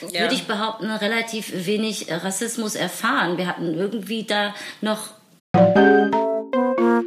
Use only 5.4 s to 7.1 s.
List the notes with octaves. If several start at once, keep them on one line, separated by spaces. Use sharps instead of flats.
A2 F3 F#3 D5 F#5
G#3 C#4 G4 G#4 F#5 G6
A3 E5 A#5
B3 C5
A#3 F4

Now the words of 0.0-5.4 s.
Ja. würde ich behaupten, relativ wenig Rassismus erfahren. Wir hatten irgendwie da noch